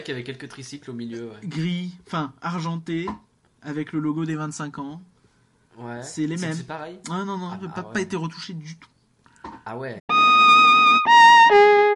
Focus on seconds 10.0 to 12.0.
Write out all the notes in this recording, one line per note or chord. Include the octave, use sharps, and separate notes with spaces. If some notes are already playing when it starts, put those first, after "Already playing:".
D#6
A#5
G#4